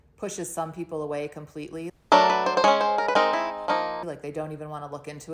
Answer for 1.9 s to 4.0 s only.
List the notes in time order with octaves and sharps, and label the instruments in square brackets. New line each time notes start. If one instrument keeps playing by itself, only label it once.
[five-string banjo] F#3 A3 D4 A#4
B4
C5
C5
G#3 C#4 C#5
C5
A#4
B4
G#3 C4 D#4 A#4
E4
F3 A#3 D#4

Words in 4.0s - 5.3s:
Like they don't even want to look into